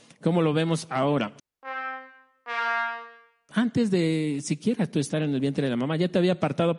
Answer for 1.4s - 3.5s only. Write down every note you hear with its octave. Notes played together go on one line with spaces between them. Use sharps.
C4
A#3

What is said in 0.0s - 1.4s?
cómo lo vemos ahora?